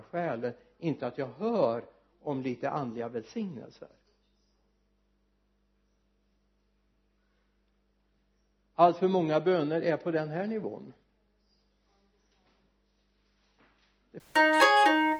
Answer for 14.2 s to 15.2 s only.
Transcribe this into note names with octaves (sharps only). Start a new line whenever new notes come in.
D#4
G#4 C#5 G#5
D#4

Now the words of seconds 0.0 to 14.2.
själen inte att jag hör om lite andliga välsignelser. Allt för många böner är på den här nivån. Det